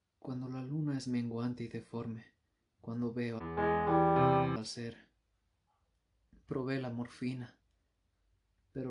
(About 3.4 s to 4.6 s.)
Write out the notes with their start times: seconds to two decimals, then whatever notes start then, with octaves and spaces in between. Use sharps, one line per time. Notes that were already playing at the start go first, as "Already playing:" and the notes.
Already playing: E2
3.57 E2 G#3
3.87 E3 G3
4.16 C3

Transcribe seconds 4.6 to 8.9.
al ser. Probé la morfina, pero